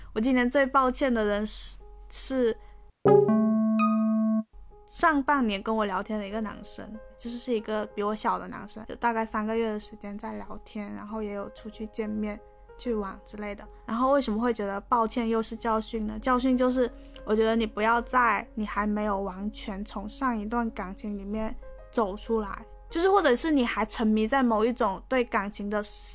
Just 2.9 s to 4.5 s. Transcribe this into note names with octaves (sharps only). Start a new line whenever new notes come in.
C#3 G3 G#4
A3
D#6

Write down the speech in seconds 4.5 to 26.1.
上半年跟我聊天的一个男生，就是是一个比我小的男生，有大概三个月的时间在聊天，然后也有出去见面、去玩之类的。然后为什么会觉得抱歉又是教训呢？教训就是我觉得你不要在你还没有完全从上一段感情里面走出来，就是或者是你还沉迷在某一种对感情的